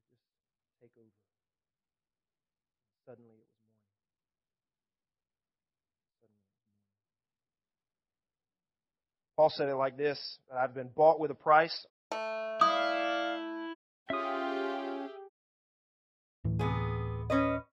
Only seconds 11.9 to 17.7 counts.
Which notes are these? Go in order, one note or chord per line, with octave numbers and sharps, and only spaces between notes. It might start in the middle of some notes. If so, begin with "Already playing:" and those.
A3
E4 D5 F5 D#6
C#4 F4 G4 G#4 E5 D#6
D1 A2 E3
C3 B3 G#4
C#4 B4 D#5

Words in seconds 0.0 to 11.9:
Just take over. Suddenly it was morning. Suddenly it was morning. Paul said it like this I've been bought with a price.